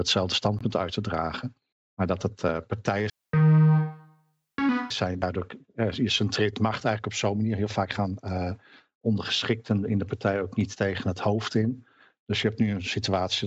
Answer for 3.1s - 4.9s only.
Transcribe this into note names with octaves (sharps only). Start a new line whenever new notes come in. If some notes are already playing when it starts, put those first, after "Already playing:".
D#3
C#4
B3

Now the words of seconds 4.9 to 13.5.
zijn, daardoor je centreert macht eigenlijk op zo'n manier. Heel vaak gaan ondergeschikten in de partij ook niet tegen het hoofd in. Dus je hebt nu een situatie